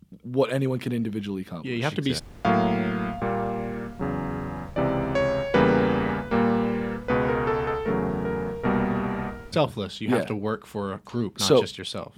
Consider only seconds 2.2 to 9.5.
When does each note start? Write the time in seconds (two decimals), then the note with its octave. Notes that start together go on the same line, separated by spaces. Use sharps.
2.45 A2 F#3 A#3 F5
3.21 A#2 G3 A#3
3.99 E2 C#3 F#3
4.76 C#2 C3 E3 D5
5.15 C#5
5.54 E2 C#3 E3 G3 A#3 B4
6.31 A#2 G3 A#3
7.08 C#2 B2 G#3 B4
7.28 A#4
7.47 A4
7.67 A4
7.86 E2 C#3 F#3 A3 A#4
8.25 A#4
8.63 C2 B2 G3 A#3 A#4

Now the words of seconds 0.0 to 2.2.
What anyone can individually accomplish. Yeah, you have to be Exactly.